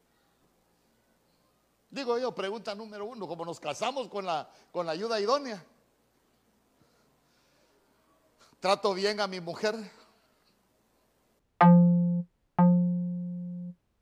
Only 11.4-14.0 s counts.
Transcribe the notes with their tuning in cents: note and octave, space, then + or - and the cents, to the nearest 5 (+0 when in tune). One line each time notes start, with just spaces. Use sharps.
F3 -5
F3 +20